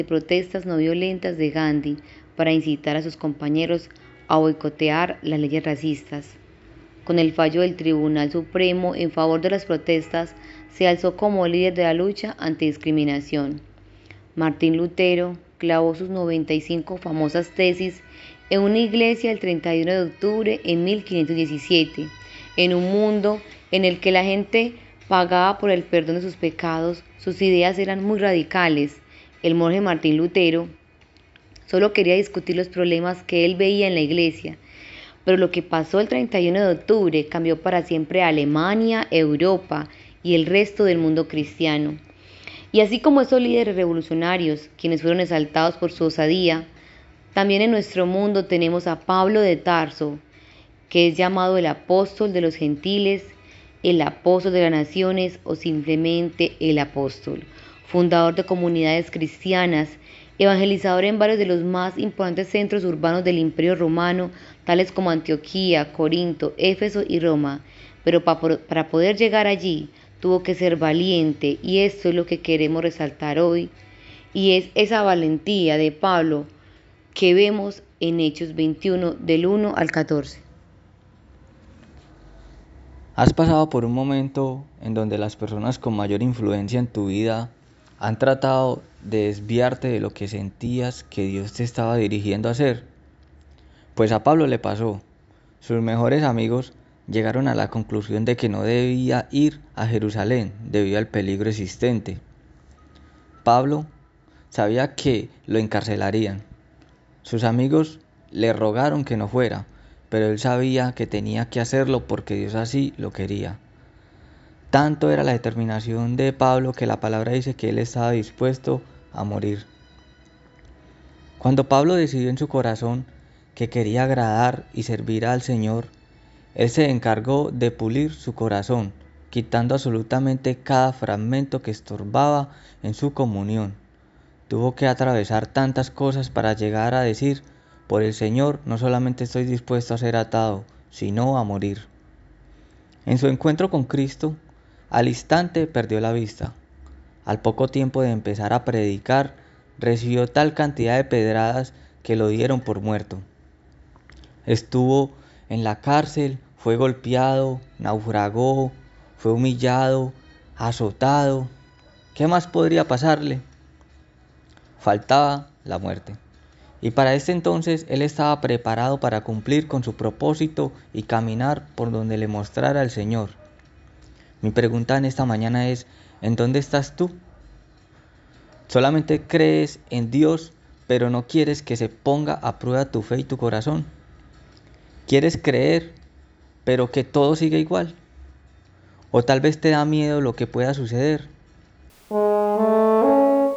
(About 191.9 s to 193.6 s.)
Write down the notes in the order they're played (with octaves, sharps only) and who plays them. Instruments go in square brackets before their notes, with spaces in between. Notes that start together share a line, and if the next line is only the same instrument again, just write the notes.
[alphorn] G#3
A3
C#4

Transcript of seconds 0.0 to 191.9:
protestas no violentas de Gandhi para incitar a sus compañeros a boicotear las leyes racistas. Con el fallo del Tribunal Supremo en favor de las protestas, se alzó como líder de la lucha antidiscriminación. Martín Lutero clavó sus 95 famosas tesis en una iglesia el 31 de octubre en 1517, en un mundo en el que la gente pagaba por el perdón de sus pecados, sus ideas eran muy radicales. El monje Martín Lutero solo quería discutir los problemas que él veía en la iglesia pero lo que pasó el 31 de octubre cambió para siempre Alemania, Europa y el resto del mundo cristiano. Y así como esos líderes revolucionarios, quienes fueron exaltados por su osadía, también en nuestro mundo tenemos a Pablo de Tarso, que es llamado el apóstol de los gentiles, el apóstol de las naciones o simplemente el apóstol, fundador de comunidades cristianas evangelizador en varios de los más importantes centros urbanos del Imperio Romano, tales como Antioquía, Corinto, Éfeso y Roma. Pero para poder llegar allí tuvo que ser valiente y esto es lo que queremos resaltar hoy y es esa valentía de Pablo que vemos en Hechos 21 del 1 al 14. ¿Has pasado por un momento en donde las personas con mayor influencia en tu vida han tratado de desviarte de lo que sentías que Dios te estaba dirigiendo a hacer? Pues a Pablo le pasó. Sus mejores amigos llegaron a la conclusión de que no debía ir a Jerusalén debido al peligro existente. Pablo sabía que lo encarcelarían. Sus amigos le rogaron que no fuera, pero él sabía que tenía que hacerlo porque Dios así lo quería. Tanto era la determinación de Pablo que la palabra dice que él estaba dispuesto a morir. Cuando Pablo decidió en su corazón que quería agradar y servir al Señor, él se encargó de pulir su corazón, quitando absolutamente cada fragmento que estorbaba en su comunión. Tuvo que atravesar tantas cosas para llegar a decir, por el Señor no solamente estoy dispuesto a ser atado, sino a morir. En su encuentro con Cristo, al instante perdió la vista. Al poco tiempo de empezar a predicar, recibió tal cantidad de pedradas que lo dieron por muerto. Estuvo en la cárcel, fue golpeado, naufragó, fue humillado, azotado. ¿Qué más podría pasarle? Faltaba la muerte. Y para este entonces él estaba preparado para cumplir con su propósito y caminar por donde le mostrara el Señor. Mi pregunta en esta mañana es, ¿en dónde estás tú? ¿Solamente crees en Dios, pero no quieres que se ponga a prueba tu fe y tu corazón? ¿Quieres creer, pero que todo siga igual? ¿O tal vez te da miedo lo que pueda suceder?